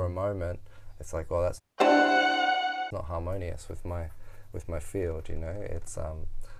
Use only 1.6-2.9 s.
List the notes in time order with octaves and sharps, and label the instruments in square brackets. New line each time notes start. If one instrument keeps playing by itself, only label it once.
[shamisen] D4 E4 C5 [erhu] F#5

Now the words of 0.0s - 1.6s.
a moment. It's like, well, that's